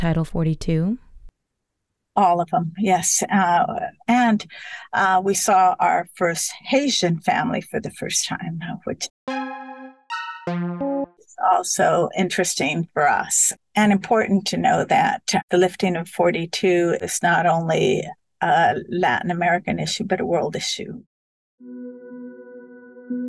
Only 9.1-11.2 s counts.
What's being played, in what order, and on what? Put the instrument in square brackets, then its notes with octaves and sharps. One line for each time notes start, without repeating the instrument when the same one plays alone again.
[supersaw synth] C4 G#5
A#5 E6 F#6
F3
[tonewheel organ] C#4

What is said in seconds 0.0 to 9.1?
Title 42? All of them, yes. Uh, and uh, we saw our first Haitian family for the first time, which